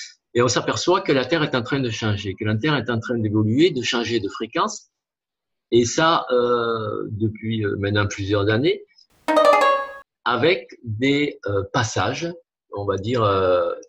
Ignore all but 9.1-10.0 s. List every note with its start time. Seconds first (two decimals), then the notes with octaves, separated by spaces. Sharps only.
9.28 D#4
9.36 D#5
9.45 D5
9.53 G#4
9.61 C#5